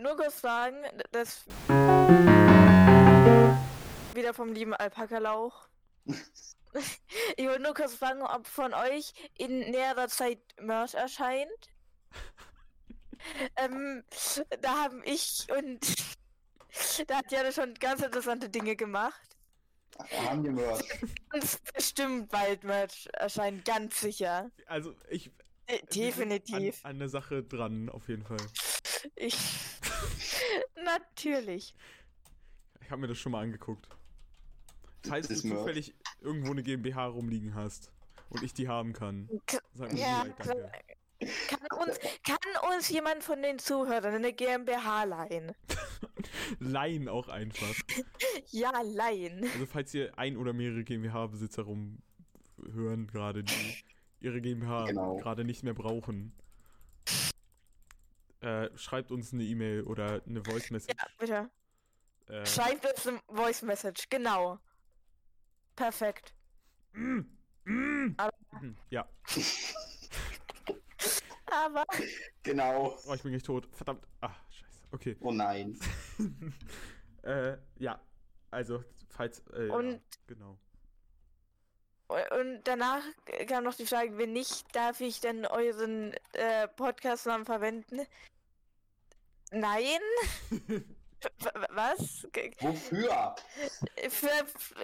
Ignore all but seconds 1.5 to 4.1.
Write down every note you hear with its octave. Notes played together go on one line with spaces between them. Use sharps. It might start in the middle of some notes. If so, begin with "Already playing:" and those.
C#3
F#4
F3
G#2
F#2
F#2
C3
C3
A#3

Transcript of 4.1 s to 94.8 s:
wieder vom lieben Alpaka-Lauch. ich wollte nur kurz fragen, ob von euch in näherer Zeit Merch erscheint. ähm, da haben ich und da hat Jana schon ganz interessante Dinge gemacht. Haben wir Merch. Ganz bestimmt bald Merch erscheint, ganz sicher. Also, ich. De definitiv. An, an der Sache dran, auf jeden Fall. Ich. Natürlich. Ich habe mir das schon mal angeguckt. Falls du ist Merch. zufällig irgendwo eine GmbH rumliegen hast und ich die haben kann, sag mir Ja, danke. Kann uns, kann uns jemand von den Zuhörern eine GmbH leihen? Laien auch einfach. Ja, leihen. Also falls ihr ein oder mehrere GmbH-Besitzer rumhören gerade, die ihre GmbH Genau. gerade nicht mehr brauchen, äh, schreibt uns eine E-Mail oder eine Voice Message. Ja, bitte. Äh, Schreibt uns eine Voice Message. Genau. Perfekt. ja, Aber Genau. oh, ich bin gleich tot. Verdammt. Ah, scheiße. Okay. Oh nein. Äh, ja. Also, falls. Äh, ja, Und- genau. und danach kam noch die Frage, wenn nicht, darf ich denn euren äh, Podcast-Namen verwenden? Nein? Was? Wofür? Für